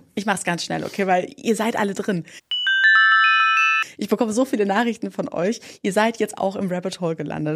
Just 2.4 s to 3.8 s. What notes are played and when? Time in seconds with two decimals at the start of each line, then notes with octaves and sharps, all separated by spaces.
2.51 F#7
2.67 G6
2.84 A6
2.95 E6
3.12 E6
3.24 D#7
3.40 E6
3.57 E7